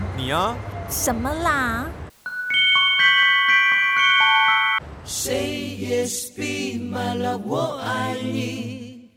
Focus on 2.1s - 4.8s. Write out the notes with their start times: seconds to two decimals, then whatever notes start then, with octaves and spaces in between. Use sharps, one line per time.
2.26 F#6
2.50 C#7 G7
2.75 C#6
2.99 G6 B6 F#7
3.23 C#6
3.48 G6 B6 D7
3.72 C#6
3.97 F#6 C#7 G7
4.20 A5
4.45 E6 B6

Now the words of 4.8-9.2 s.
？Say yes, be my love，我爱你。